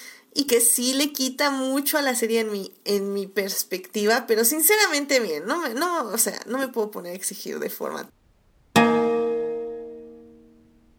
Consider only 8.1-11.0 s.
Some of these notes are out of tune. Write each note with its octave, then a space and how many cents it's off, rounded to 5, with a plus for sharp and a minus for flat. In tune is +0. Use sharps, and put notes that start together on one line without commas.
A#3 +0 D#4 +30 G#5 +15